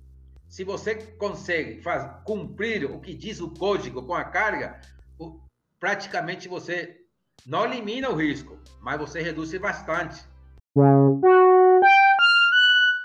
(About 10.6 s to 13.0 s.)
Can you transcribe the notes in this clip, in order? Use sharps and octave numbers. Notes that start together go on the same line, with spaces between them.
C#3
F#4
G5
F6
F#6